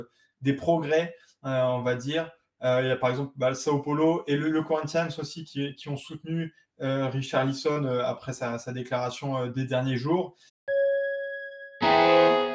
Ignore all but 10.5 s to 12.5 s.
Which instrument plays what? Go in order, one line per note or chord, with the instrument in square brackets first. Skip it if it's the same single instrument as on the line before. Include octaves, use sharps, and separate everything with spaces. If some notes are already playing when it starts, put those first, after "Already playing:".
[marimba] C#5 [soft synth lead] G#6
[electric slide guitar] B3 E4 [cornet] G#4 [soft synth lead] C5 [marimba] G5 A#5